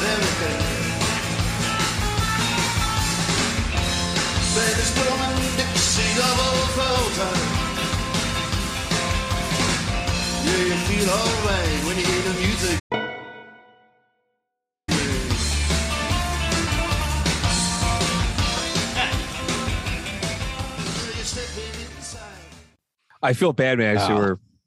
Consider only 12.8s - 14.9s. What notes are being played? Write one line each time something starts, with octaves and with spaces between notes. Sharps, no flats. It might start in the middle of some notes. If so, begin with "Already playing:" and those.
B4 F#5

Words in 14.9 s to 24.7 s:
man. You step inside. I feel bad, man. So Oh. Ah. we're,